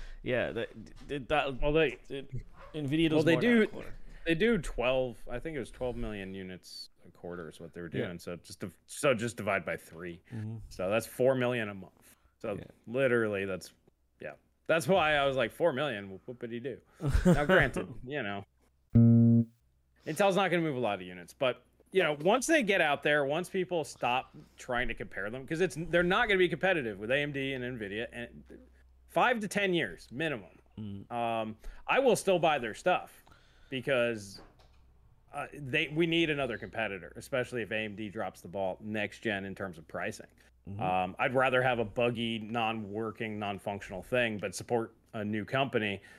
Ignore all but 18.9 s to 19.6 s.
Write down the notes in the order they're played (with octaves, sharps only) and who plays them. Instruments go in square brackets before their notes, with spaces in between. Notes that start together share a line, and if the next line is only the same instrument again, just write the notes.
[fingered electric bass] A#2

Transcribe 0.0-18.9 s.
yeah that, that well they it, nvidia does well they do they do 12 i think it was 12 million units a quarter is what they were doing yeah. so just so just divide by 3 mm-hmm. so that's 4 million a month so yeah. literally that's yeah that's why I was like, four million. What would he do? now, granted, you know,